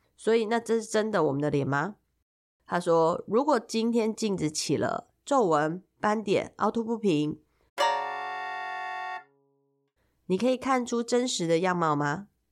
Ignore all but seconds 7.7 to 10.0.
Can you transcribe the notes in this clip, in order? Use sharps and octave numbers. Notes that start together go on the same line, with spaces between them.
C#3 F#4 D5 F5 A5 A#5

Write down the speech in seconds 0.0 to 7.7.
所以，那这是真的我们的脸吗？他说，如果今天镜子起了皱纹、斑点、凹凸不平，